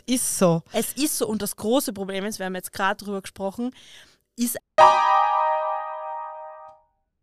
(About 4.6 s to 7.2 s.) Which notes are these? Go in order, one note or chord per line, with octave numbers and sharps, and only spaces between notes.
D#5 G5 G#5 A#5 B5 D6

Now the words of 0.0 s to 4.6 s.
ist so. Es ist so, und das große Problem ist, wir haben jetzt gerade drüber gesprochen, ist